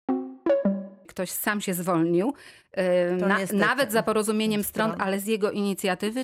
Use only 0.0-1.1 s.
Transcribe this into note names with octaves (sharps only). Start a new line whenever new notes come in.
C4 F#4
E4 C#5
G3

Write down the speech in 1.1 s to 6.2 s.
ktoś sam się zwolnił, To na, nawet za porozumieniem stron, Stron. ale z jego inicjatywy